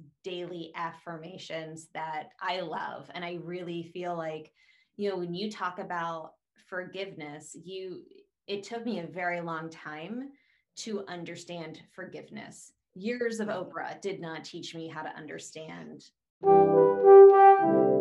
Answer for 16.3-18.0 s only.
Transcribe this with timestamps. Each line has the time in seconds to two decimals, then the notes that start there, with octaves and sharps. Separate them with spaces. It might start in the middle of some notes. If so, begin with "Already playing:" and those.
16.43 G2 E3 G3 G4
16.72 B4
17.02 G4
17.31 G4
17.61 D2 C3 G3 E4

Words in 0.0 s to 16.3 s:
daily affirmations that i love and i really feel like you know when you talk about forgiveness you it took me a very long time to understand forgiveness. Years of Oprah did not teach me how to understand.